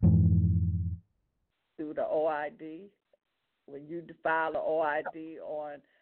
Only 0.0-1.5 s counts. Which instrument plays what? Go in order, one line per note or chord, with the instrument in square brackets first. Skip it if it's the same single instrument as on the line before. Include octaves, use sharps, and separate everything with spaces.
[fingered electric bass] F2 G#2 E3